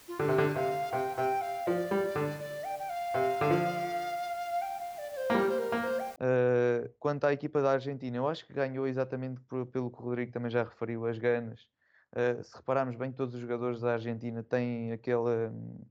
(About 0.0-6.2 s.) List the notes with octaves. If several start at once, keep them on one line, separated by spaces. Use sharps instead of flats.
F4
D3 G4
C3
D3
C3 F5
C3 G5
C3 G5
F5
F3 D5
G3
D3
D5
G5
G5
F5
C3
D3
F3
G5
F5
D5
D5
C5
A#3
G3 G4
C5
A#4
A#3
C5
G5